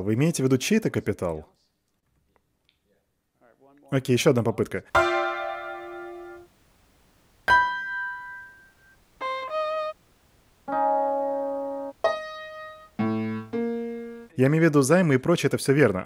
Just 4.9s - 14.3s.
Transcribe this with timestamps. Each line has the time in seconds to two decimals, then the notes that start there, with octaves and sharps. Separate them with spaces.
4.95 F4 D5 E5 G5 C6 F6
7.48 B5 G6
9.20 C5
9.51 D#5
10.68 C#4 D#4
12.04 D#5
12.99 A2
13.53 A#3